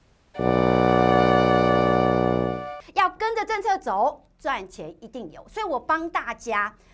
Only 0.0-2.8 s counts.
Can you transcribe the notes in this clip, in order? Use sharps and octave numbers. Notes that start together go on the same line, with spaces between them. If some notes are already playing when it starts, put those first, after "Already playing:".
B1 D5 F#5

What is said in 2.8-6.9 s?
要跟着政策走，赚钱一定有，所以我帮大家。